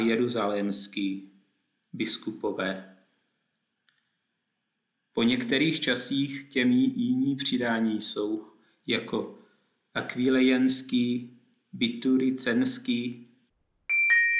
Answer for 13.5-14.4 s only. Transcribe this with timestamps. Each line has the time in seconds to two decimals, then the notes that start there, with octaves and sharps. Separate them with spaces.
13.90 D7
14.10 A#6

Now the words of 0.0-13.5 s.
jeruzalémský biskupové. Po některých časích těmi jiní přidání jsou jako Akvilejenský, Bituricenský,